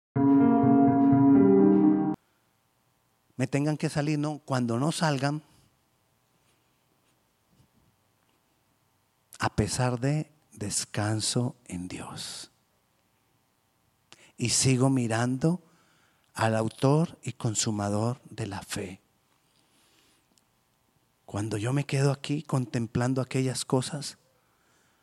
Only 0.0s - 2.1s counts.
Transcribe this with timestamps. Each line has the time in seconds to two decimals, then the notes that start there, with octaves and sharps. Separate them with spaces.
0.16 C#3
0.40 A#3
0.63 C#3
0.87 C#3
1.12 C#3
1.35 G3
1.59 D#3
1.83 D#3